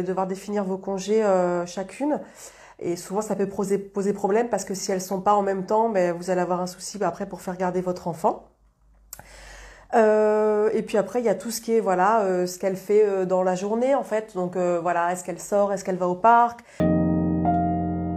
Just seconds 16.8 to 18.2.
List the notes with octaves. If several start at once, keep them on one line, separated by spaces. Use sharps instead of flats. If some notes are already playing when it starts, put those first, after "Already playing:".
Already playing: F1 F2 D#3 A#3 D#5
F5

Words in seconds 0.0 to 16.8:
devoir définir vos congés euh, chacune. Et souvent, ça peut poser, poser problème parce que si elles sont pas en même temps, ben, vous allez avoir un souci ben, après pour faire garder votre enfant. Euh, et puis après, il y a tout ce qui est voilà, euh, ce qu'elle fait dans la journée en fait. Donc voilà, est-ce qu'elle sort, est-ce qu'elle va au parc,